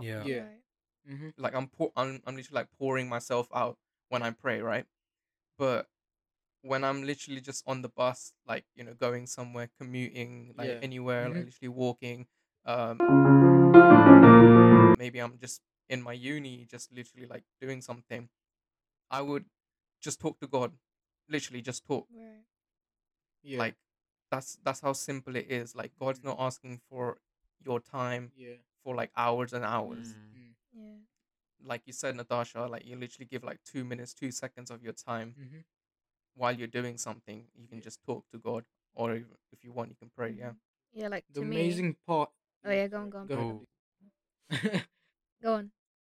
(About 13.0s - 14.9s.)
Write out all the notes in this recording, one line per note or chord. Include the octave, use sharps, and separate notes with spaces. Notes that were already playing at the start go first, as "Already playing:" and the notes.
Already playing: F4
C#3
C#3
F3
F3
F3 F4
A2 D4
F3 C#4
A#2 A#3
A#2
F3
A2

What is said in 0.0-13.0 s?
Yeah. Yeah. Right. hmm like i'm pour, I'm, I'm literally like pouring myself out when i pray right? But when i'm literally just on the bus like you know going somewhere commuting like Yeah. anywhere like Mhm. literally walking uh